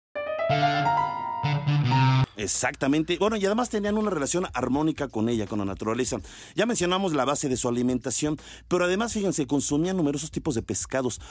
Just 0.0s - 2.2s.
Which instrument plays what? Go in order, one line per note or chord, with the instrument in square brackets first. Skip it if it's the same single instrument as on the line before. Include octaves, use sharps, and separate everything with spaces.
[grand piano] D5
D#5
E5
[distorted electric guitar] D3 [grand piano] F5
[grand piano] F5
F5
A#5
B5
[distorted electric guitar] D3
D3
B2
[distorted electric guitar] C3 [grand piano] A#5